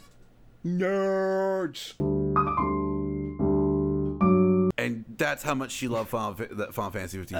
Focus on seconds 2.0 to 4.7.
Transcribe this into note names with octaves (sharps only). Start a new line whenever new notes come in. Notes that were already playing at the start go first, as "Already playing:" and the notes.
Already playing: D2 D3 G3
D#6
D6
D2 D3 G3 C6
D2 D3 G3
G2 F#3 D6